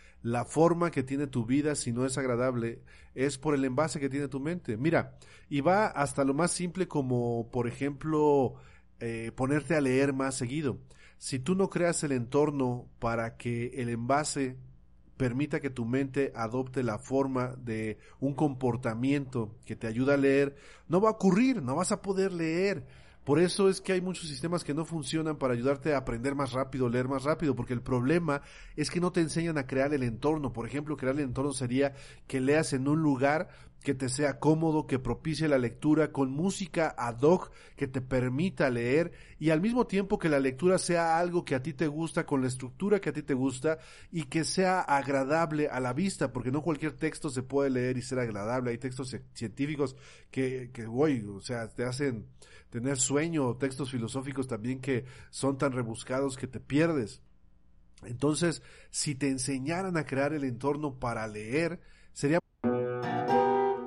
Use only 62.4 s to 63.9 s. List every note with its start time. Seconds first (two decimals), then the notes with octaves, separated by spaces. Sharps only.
62.64 B2
63.02 A#2 D3 F3
63.28 B3 G4 A#4